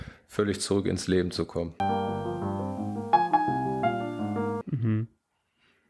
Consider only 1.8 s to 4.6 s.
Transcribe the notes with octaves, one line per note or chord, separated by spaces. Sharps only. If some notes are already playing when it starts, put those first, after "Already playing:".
Already playing: G2 G5
A#3
G1
F3
G2
C4
G#2
A#3
F3 G#5
D#4 G#5
C2
G3
A#2 F5
D4
G#2
A#3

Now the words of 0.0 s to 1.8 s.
völlig zurück ins Leben zu kommen.